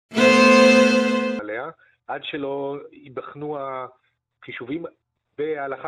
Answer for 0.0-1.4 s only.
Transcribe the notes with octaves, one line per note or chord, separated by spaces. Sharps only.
A3 B3 C5